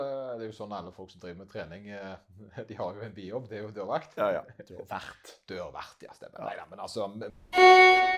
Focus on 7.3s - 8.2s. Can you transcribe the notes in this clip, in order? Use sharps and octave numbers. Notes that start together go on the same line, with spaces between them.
F#4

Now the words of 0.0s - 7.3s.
Det er jo sånn alle folk som driver med trening, eh, de har jo en bijobb. Det er jo dørvakt. Ja, ja. Dørvert. Dørvert, ja, stemmer. Nei, da, men altså,